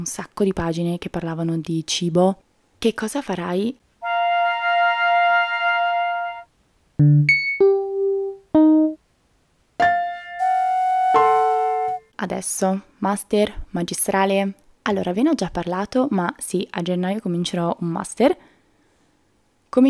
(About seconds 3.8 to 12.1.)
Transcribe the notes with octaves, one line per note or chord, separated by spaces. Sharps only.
F5 A#5
D3
C#7
G4
D#4
F5 A6
F#5
A4 C6